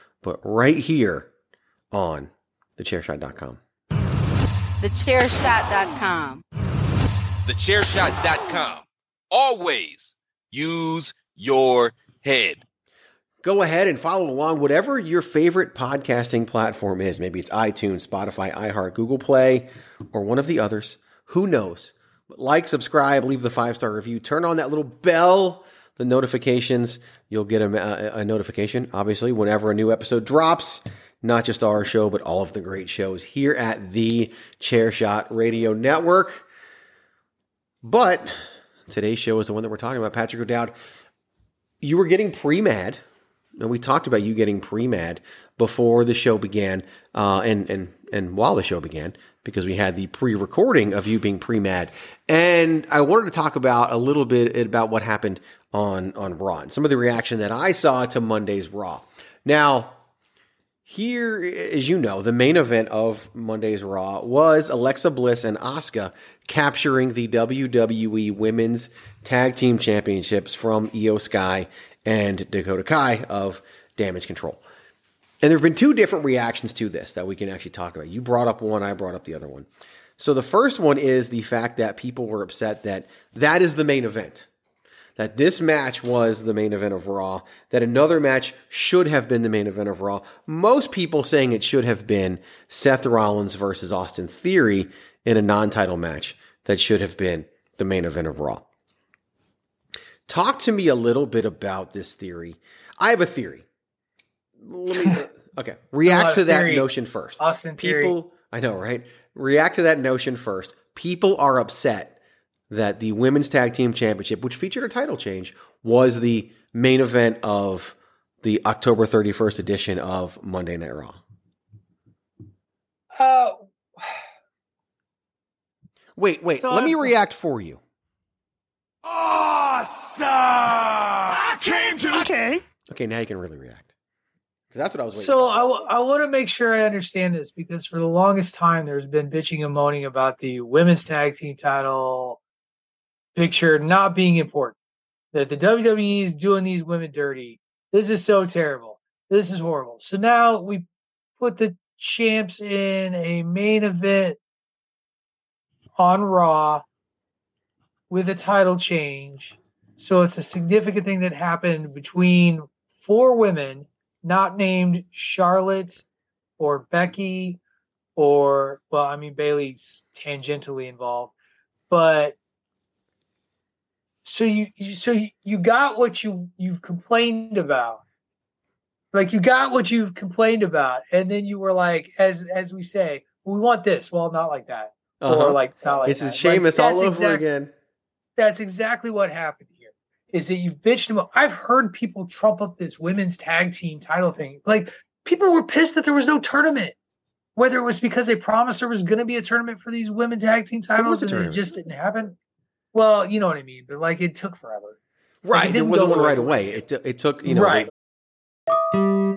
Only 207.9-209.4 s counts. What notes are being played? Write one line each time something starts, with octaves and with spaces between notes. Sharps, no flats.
E5 D6 D#6
G3